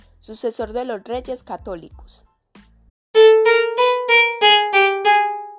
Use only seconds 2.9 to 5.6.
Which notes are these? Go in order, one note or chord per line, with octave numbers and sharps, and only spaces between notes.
A4
A#4
B4
A#4
G#4
G4
G#4